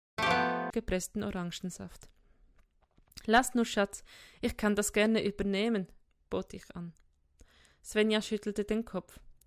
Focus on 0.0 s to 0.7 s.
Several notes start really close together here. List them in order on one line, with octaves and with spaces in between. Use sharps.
A3 G4 F3 B3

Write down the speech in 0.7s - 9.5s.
gepressten Orangensaft. Lass nur, Schatz, ich kann das gerne übernehmen, bot ich an. Svenja schüttelte den Kopf.